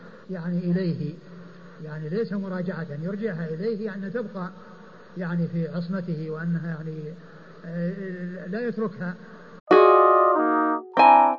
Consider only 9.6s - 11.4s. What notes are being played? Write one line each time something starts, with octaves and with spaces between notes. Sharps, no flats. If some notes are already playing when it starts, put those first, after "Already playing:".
F4 F#4 G#4 D5 D#5
A#3 D#4
C4 D4 E4 G#5 A#5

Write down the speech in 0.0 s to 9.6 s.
يعني إليه يعني ليس مراجعة يرجعها إليه يعني تبقى يعني في عصمته وأنها يعني لا يتركها